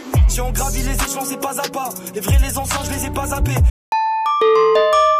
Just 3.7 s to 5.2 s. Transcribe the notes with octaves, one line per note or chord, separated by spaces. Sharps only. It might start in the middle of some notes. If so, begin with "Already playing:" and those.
A5
D6
A4
C6
D#5
D6